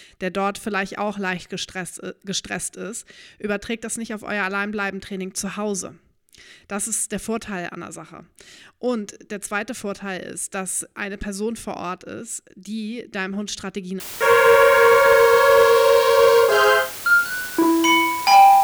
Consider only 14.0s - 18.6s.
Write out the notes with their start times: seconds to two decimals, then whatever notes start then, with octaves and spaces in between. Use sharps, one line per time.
14.21 A#4 C5 C#5
16.49 G#4 C5 E5 F6 G6
17.06 F6
17.25 F#6
17.58 E4
17.84 B5 C#7
18.27 G5 G#5 B5